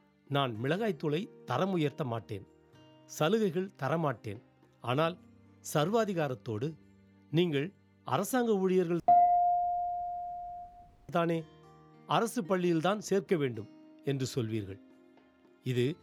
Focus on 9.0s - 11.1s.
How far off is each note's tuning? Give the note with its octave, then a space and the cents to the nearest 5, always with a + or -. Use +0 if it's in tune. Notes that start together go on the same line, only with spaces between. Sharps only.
F5 +20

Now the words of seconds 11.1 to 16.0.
தானே? அரசு பள்ளியில்தான் சேர்க்க வேண்டும் என்று சொல்வீர்கள். இது